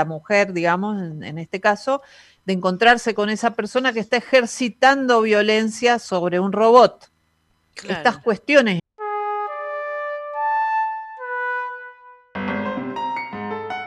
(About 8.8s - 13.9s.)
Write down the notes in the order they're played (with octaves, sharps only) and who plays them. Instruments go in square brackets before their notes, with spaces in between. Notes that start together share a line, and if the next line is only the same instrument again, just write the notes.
[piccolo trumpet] G#4
D5
A5
B4
[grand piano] G1
G#1
C5
C3
A#5
C#7
G#2
A4
F#5